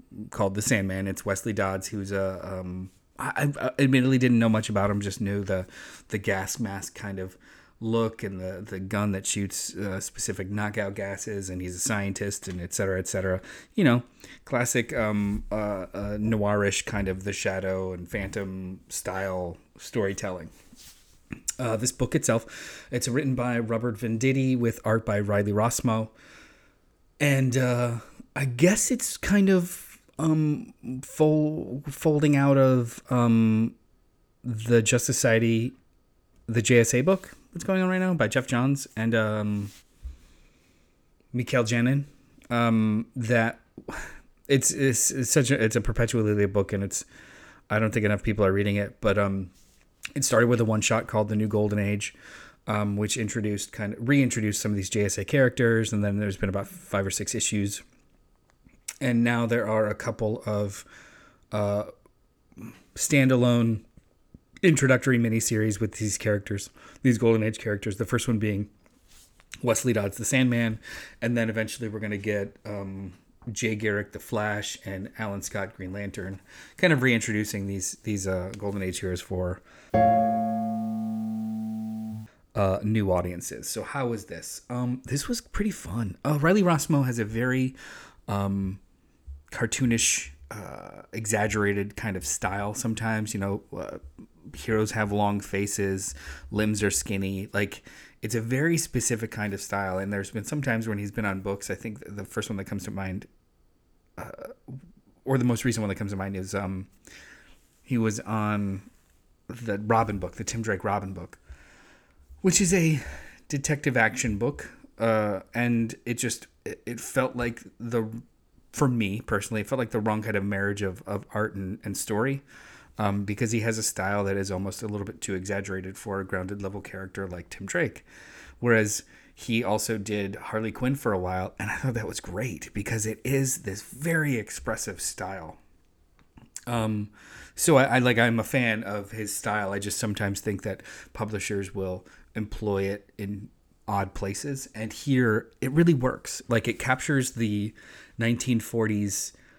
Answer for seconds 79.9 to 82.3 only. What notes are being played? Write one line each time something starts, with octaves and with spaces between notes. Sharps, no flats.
A2 C#5 F5